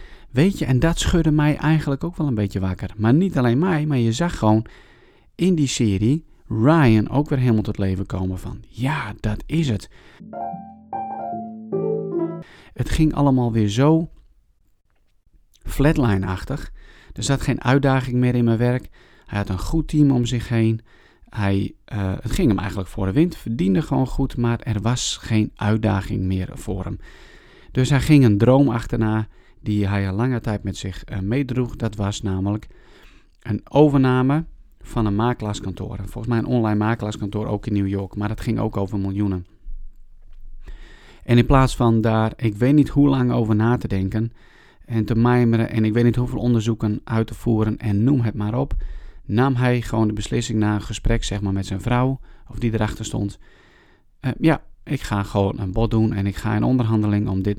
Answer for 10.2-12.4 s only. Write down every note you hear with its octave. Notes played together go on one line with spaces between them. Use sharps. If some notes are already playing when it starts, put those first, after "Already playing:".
Already playing: F1
F5
G5
F1
A2 G5
G5
F5
A2
A1 G4
A4
G4
E3 F4
E4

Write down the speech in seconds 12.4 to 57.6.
Het ging allemaal weer zo flatline-achtig. Er zat geen uitdaging meer in mijn werk. Hij had een goed team om zich heen. Hij, uh, het ging hem eigenlijk voor de wind, verdiende gewoon goed, maar er was geen uitdaging meer voor hem. Dus hij ging een droom achterna die hij al lange tijd met zich uh, meedroeg. Dat was namelijk een overname van een makelaarskantoor. Volgens mij een online makelaarskantoor ook in New York, maar dat ging ook over miljoenen. En in plaats van daar, ik weet niet hoe lang over na te denken en te mijmeren en ik weet niet hoeveel onderzoeken uit te voeren en noem het maar op, nam hij gewoon de beslissing na een gesprek zeg maar, met zijn vrouw, of die erachter stond. Uh, ja, ik ga gewoon een bod doen en ik ga in onderhandeling om dit